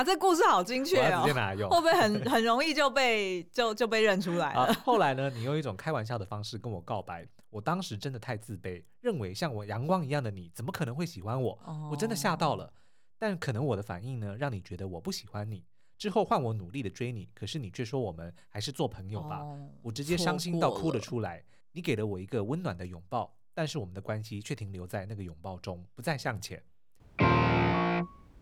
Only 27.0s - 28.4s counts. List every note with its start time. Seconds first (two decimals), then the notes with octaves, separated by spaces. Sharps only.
27.20 D#1 F3 A#4 C6
27.74 C#6